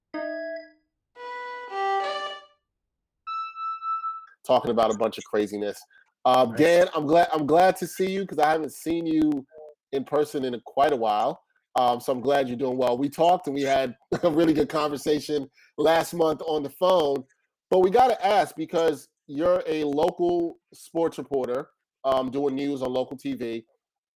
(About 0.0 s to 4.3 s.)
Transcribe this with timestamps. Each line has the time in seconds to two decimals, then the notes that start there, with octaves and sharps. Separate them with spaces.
0.14 D#4 E5 G#6
1.17 B4
1.70 G4
2.02 D5
3.27 E6